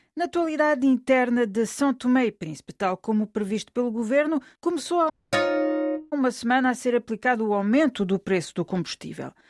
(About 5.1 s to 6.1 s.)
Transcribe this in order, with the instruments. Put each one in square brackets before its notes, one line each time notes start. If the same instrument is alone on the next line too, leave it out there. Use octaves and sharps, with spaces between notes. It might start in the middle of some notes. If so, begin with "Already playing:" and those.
[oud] D#4 F4 C#5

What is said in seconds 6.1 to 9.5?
uma semana a ser aplicado o aumento do preço do combustível.